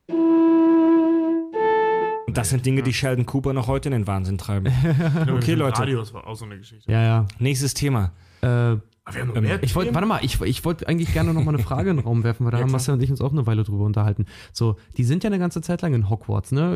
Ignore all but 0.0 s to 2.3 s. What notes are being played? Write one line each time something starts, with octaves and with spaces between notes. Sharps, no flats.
E4
A4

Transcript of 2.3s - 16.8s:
Und das sind Dinge, die Sheldon Cooper noch heute in den Wahnsinn treiben. okay, Leute. Radios war auch so eine Geschichte. ja, ja. Nächstes Thema. Äh, Aber wir haben noch Ähm, mehr ich wollte, warte mal, ich, ich wollte eigentlich gerne noch mal eine Frage in den Raum werfen, weil da Ja, haben. Marcel und ich uns auch eine Weile drüber unterhalten. So, die sind ja eine ganze Zeit lang in Hogwarts, ne?